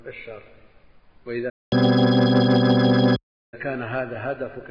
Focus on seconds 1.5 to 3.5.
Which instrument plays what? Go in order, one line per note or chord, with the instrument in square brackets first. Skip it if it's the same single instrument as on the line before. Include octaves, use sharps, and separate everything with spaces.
[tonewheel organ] B2 G3 B3 C4 G#6